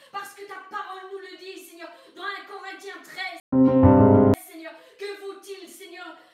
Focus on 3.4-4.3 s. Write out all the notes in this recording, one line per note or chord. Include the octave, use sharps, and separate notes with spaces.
C3 C4
C3 C4
G2 G3
G#2 G#3
G#3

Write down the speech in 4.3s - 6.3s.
Seigneur. Que vaut-il, Seigneur,